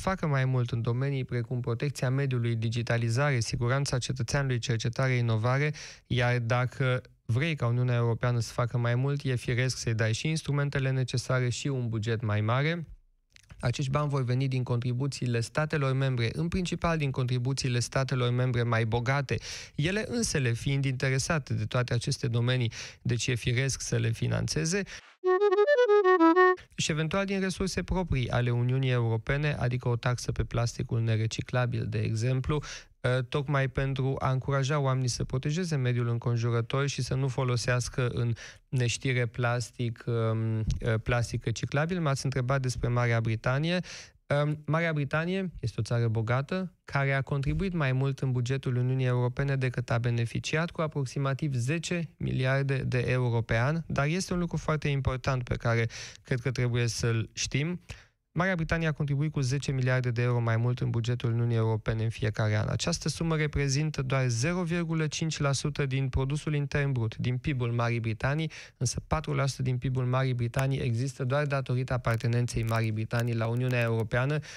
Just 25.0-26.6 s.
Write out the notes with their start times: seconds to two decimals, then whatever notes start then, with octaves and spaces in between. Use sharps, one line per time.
25.24 F#4
25.39 G#4
25.50 F#4
25.56 G#4
25.66 D5
25.76 B4
25.87 G#4
26.03 F#4
26.18 E4
26.35 F#4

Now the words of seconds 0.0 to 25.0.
facă mai mult în domenii precum protecția mediului, digitalizare, siguranța cetățeanului, cercetare, inovare, iar dacă vrei ca Uniunea Europeană să facă mai mult, e firesc să-i dai și instrumentele necesare și un buget mai mare. Acești bani vor veni din contribuțiile statelor membre, în principal din contribuțiile statelor membre mai bogate, ele însele fiind interesate de toate aceste domenii, deci e firesc să le financeze,